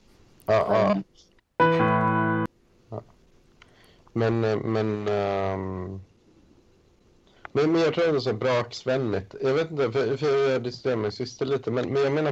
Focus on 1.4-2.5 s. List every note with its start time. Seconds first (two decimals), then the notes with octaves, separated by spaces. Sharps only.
1.60 E3 B4
1.79 A2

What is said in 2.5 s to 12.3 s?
ja. Men, eh, men, ehm, men, men jag tror det är så braksvänligt. Jag vet inte, för, för jag diskuterar med min syster lite, men, men jag menar